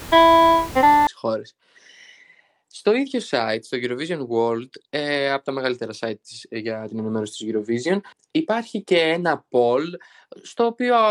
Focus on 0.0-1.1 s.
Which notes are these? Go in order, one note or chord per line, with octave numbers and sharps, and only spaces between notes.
E4
C4
D4